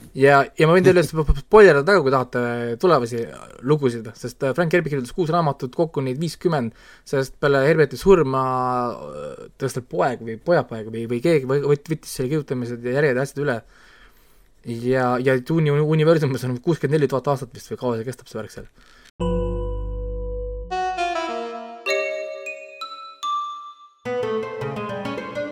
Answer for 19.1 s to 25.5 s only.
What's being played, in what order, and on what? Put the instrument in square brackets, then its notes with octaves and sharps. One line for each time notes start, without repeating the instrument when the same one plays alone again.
[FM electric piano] G1 F3 B4
[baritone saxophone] F#4
F4
E4
A#3
[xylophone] G4 C#5 D#5 C#7
D#7
E6
D6
[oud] B3
A3
C5
C#3
G#3
G3
C#4
C5
D4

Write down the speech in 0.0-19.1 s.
ja, ja ma võin teile spoilerida taga, kui tahate tulevasi lugusid, sest äh, Frank Herbert kirjutas kuus raamatut, kokku neid viiskümmend, sest peale Herberti surma äh, tõstas tal poeg või pojapoeg või, või keegi võttis selle kirjutamised ja järjed ja asjad üle. ja, ja Duni universumis on kuuskümmend neli tuhat aastat vist või kaua see kestab, see värk seal